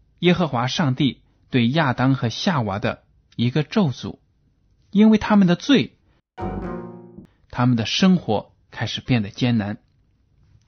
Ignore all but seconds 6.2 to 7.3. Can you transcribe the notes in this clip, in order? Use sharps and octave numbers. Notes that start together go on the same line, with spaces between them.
G1 F#2 D3 F3 A#4 F#5
A#2 F3 F#3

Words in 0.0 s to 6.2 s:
耶和华上帝对亚当和夏娃的一个咒诅，因为他们的罪，